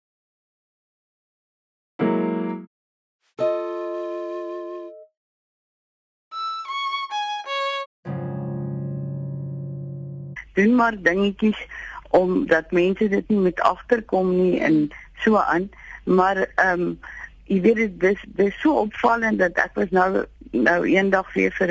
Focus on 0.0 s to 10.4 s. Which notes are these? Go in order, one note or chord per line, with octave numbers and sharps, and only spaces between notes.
F#3 G#3 A#3 E4
F4 A4 D#5
E6
C#6
G#5
C#5
F2 G#2 C#3 F#3 C#4 D4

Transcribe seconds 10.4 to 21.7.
doen maar dingetjies om dat mense dit nie met agterkom nie en so aan. Maar ehm um, jy weet dit dis dis so opvallend dat ek was nou nou eendag weer vir